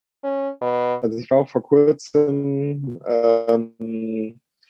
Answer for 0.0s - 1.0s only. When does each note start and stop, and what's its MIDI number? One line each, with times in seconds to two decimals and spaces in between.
0.23 0.49 61
0.61 0.94 47